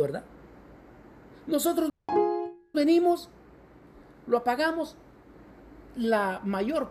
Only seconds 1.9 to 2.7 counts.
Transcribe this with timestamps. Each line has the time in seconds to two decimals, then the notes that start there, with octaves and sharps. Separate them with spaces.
2.09 G#5
2.12 F4
2.16 G#4